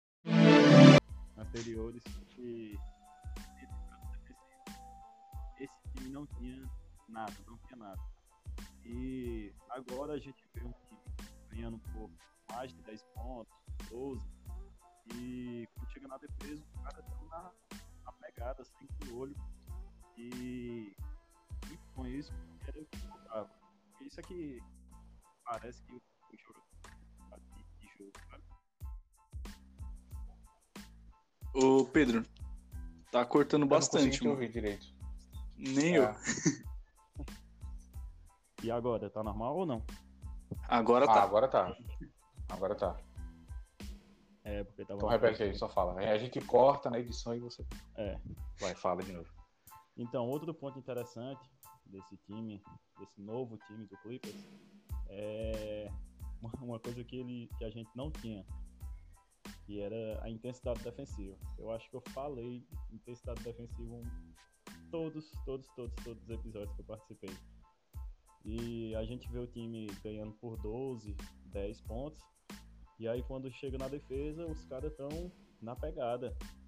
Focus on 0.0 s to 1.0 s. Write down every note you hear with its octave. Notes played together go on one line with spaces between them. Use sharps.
E3 A3 D4
D3 F#3 C4 E4 D5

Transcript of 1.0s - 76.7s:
anteriores que esse time não tinha nada, não tinha nada. E agora a gente vê um time ganhando por mais de 10 pontos, 12, e quando chega na defesa, o cara tá na, na pegada, assim, com o olho. E muito com isso, era o que. Isso aqui parece que o jogo de jogo, sabe? Ô Pedro, tá cortando eu bastante. Não ouvir direito. Nem é. eu. e agora, tá normal ou não? Agora Ah, tá. agora tá. Agora tá. É, porque tava. Então repete aí, só fala. Aí A gente corta na edição e você É. vai, fala de novo. Então, outro ponto interessante desse time, desse novo time do Clippers, é uma- coisa que, ele, que a gente não tinha, que era a intensidade defensiva. Eu acho que eu falei de intensidade defensiva em todos, todos, todos, todos os episódios que eu participei. E a gente vê o time ganhando por 12, 10 pontos, e aí quando chega na defesa, os caras estão na pegada